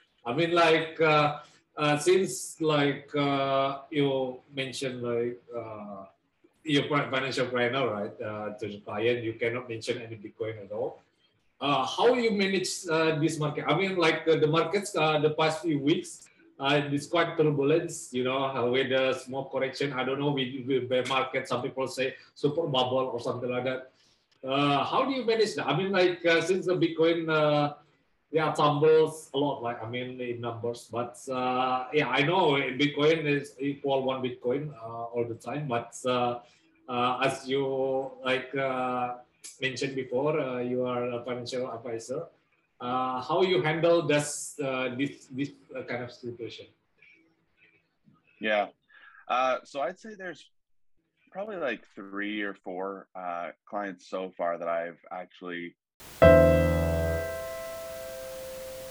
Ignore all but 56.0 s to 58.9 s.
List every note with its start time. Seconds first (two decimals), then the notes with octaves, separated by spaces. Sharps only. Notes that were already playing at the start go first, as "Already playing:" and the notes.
56.22 E2 D3 C5 E5